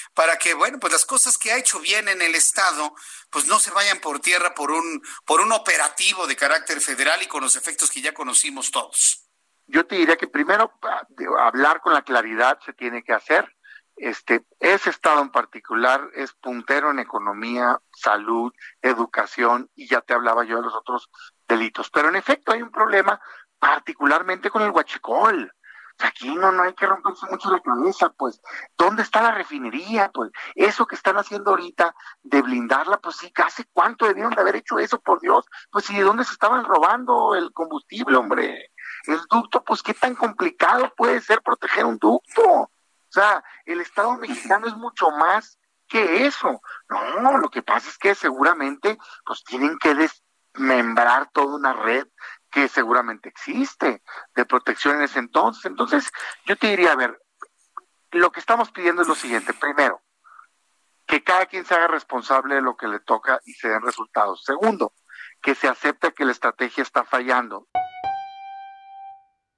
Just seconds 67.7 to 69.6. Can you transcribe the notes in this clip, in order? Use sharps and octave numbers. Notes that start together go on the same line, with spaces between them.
F#5
G5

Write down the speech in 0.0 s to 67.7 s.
para que, bueno, pues las cosas que ha hecho bien en el Estado pues no se vayan por tierra por un, por un operativo de carácter federal y con los efectos que ya conocimos todos? Yo te diría que primero ah, hablar con la claridad se tiene que hacer este, ese estado en particular es puntero en economía, salud, educación y ya te hablaba yo de los otros delitos. Pero en efecto hay un problema particularmente con el huachicol. Aquí no, no hay que romperse mucho la cabeza, pues, ¿dónde está la refinería? Pues, eso que están haciendo ahorita de blindarla, pues sí, ¿hace cuánto debieron de haber hecho eso, por Dios? Pues sí, ¿de dónde se estaban robando el combustible, hombre? El ducto, pues, ¿qué tan complicado puede ser proteger un ducto? O sea, el Estado mexicano es mucho más que eso. No, lo que pasa es que seguramente, pues, tienen que desmembrar toda una red que seguramente existe de protección en ese entonces. Entonces, yo te diría, a ver, lo que estamos pidiendo es lo siguiente. Primero, que cada quien se haga responsable de lo que le toca y se den resultados. Segundo, que se acepte que la estrategia está fallando.